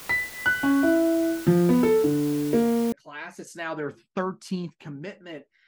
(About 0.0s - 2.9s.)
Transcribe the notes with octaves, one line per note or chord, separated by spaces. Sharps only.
B6
F#6
C#4
E4
F3
B3
A4
D3
A#3